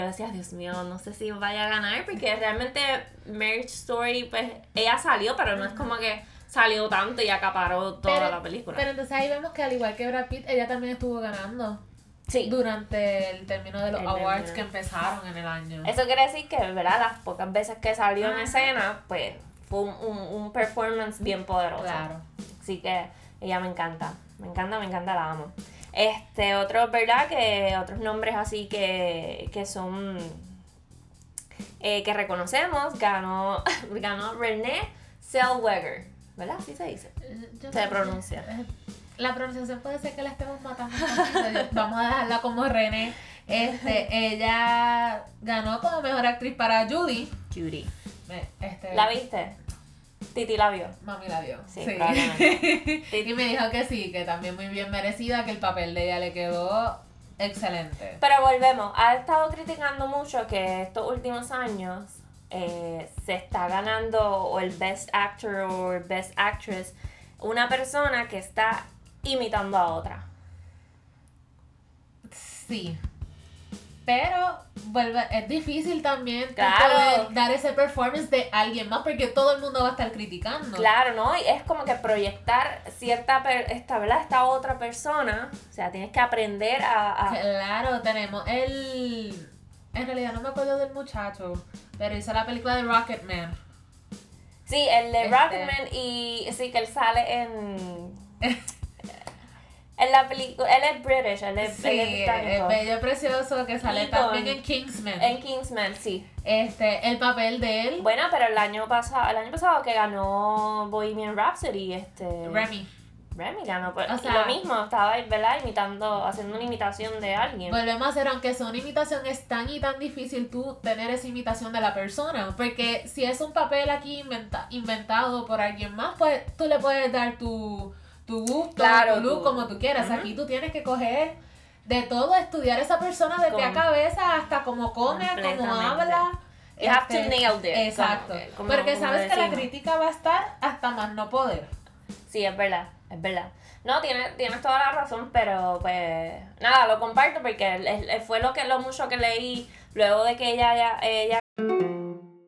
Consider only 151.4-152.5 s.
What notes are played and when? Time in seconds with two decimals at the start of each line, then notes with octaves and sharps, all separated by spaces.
151.58 A3
151.69 F#4
151.80 F3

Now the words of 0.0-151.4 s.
decía, Dios mío, no sé si vaya a ganar, porque realmente Marriage Story, pues ella salió, pero no es como que salió tanto y acaparó toda la película. Pero entonces ahí vemos que al igual que Brad Pitt, ella también estuvo ganando sí. durante el término de los El awards término. que empezaron en el año. Eso quiere decir que, ¿verdad? Las pocas veces que salió en escena, pues fue un, un, un performance bien poderoso. Claro. Así que ella me encanta. Me encanta, me encanta, la amo. Este, otros, ¿verdad? Que otros nombres así que, que son. eh, que reconocemos. Ganó, ganó Renee Zellweger ¿Verdad? Así se dice. Eh, yo Se pronuncia. Eh, La pronunciación puede ser que la estemos matando. Vamos a dejarla como René. Este, ella ganó como mejor actriz para Judy. Judy. Me- Este, ¿La viste? Titi la vio. Mami la vio. Sí, probablemente. y me dijo que sí, que también muy bien merecida, que el papel de ella le quedó excelente. Pero volvemos, ha estado criticando mucho que estos últimos años eh, se está ganando o el Best Actor o Best Actress una persona que está imitando a otra. Sí. Pero vuelve, es difícil también tú Claro. poder dar ese performance de alguien más porque todo el mundo va a estar criticando. Claro, ¿no? Y es como que proyectar cierta, per- esta, ¿verdad? Esta otra persona, o sea, tienes que aprender a... a- Claro, tenemos el. En realidad no me acuerdo del muchacho, pero hizo la película de Rocketman. Sí, el de Este. Rocketman y sí, que él sale en... En la película, él es British, él es, Sí, él es el británico. bello precioso que sale también en Kingsman. En Kingsman, sí. Este, el papel de él, Bueno, pero el año pasado, el año pasado que ganó Bohemian Rhapsody, este Remy. Remy ganó, pues, O sea- lo mismo, estaba ¿verdad? imitando, haciendo una imitación de alguien. Volvemos a hacer, aunque sea una imitación, es tan y tan difícil tú tener esa imitación de la persona. Porque si es un papel aquí inventa- inventado por alguien más, pues tú le puedes dar tu, tu gusto, Claro, tu look como tú quieras. Aquí tú tienes que coger de todo, estudiar a esa persona de pie a cabeza hasta cómo come, cómo habla. You have to nail it, Exacto. como- como- Porque como sabes que la crítica va a estar hasta más no poder. Sí, es verdad, es verdad. No, tienes, tienes toda la razón, pero pues nada, lo comparto porque fue lo que lo mucho que leí luego de que ella, ya- ella